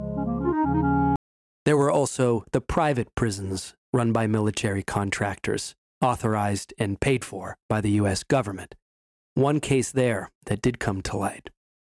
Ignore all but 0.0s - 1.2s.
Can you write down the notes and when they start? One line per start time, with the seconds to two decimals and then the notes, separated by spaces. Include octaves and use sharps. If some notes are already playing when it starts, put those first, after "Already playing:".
Already playing: C#2 C#3 F3 G#3
0.17 C#4
0.26 A#3
0.38 C#4
0.45 F4
0.51 D#4
0.63 D#2 C#3 F3 C#4
0.73 D#4
0.82 C#4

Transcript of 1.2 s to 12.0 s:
There were also the private prisons run by military contractors, authorized and paid for by the U.S. government. One case there that did come to light.